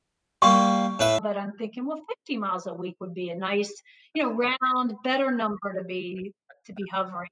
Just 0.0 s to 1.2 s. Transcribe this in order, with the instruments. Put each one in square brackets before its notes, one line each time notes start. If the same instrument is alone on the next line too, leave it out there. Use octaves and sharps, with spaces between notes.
[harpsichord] G3 A#3 [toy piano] C#6
[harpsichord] A2 B4 E5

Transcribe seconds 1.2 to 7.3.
But I'm thinking, well, 50 miles a week would be a nice, you know, round, better number to be to be hovering.